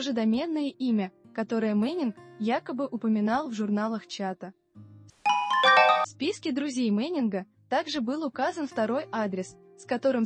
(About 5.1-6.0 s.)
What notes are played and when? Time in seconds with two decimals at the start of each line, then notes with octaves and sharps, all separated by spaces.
5.26 G#5 B5
5.51 C6 A6
5.64 C5 G5 D6 G6 A#6
5.77 C5 D#5 F#5 G5 A5
5.89 D#6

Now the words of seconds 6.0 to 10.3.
списке друзей Мэннинга также был указан второй адрес, с которым